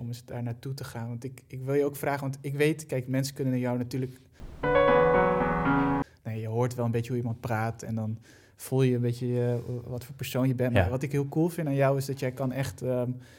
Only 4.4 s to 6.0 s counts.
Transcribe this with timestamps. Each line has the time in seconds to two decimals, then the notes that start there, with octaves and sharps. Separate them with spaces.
4.63 D3 B4
4.75 C#5
4.88 E2 B4
5.14 F#3 C#5
5.40 E2
5.65 C#3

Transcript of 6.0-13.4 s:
nee, je hoort wel een beetje hoe iemand praat en dan voel je een beetje eh, wat voor persoon je bent. Ja. Maar wat ik heel cool vind aan jou is dat jij kan echt, ehm,